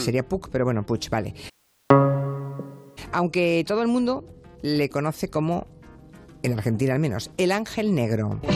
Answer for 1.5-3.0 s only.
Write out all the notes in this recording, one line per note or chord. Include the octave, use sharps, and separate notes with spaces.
C#3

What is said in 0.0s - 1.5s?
sería Puc, pero bueno, Puig, vale.